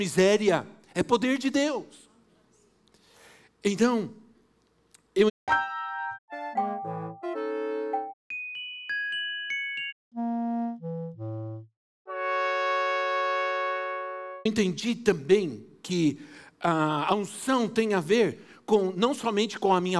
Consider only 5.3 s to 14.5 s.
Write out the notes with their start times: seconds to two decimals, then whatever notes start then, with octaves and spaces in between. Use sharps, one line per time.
5.48 G5 A#5 E6 G6
6.31 D4 F5 A5
6.55 G#3 A#3 F5 G5 D6
6.84 A2 E3
7.23 F4 E5
7.35 C#4 D#4 A4
7.93 G5
8.30 D#7
8.55 F#7
8.89 G#6
9.12 F#7
9.50 C#7
9.77 F7
10.14 A#3
10.80 E3
11.16 A2
12.07 F#4 A4 C#5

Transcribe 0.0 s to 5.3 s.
miséria. É poder de Deus. Então, eu